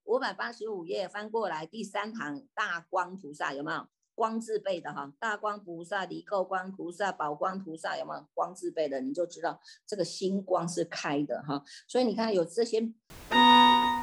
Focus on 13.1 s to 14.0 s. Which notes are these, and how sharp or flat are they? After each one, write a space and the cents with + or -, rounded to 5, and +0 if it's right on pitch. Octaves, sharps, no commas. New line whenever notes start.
B3 +0 A#5 +0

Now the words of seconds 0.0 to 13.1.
五百八十五页翻过来，第三行大光菩萨有没有光字辈的哈？大光菩萨、离垢光菩萨、宝光菩萨有没有光字辈的？你就知道这个星光是开的哈。所以你看有这些。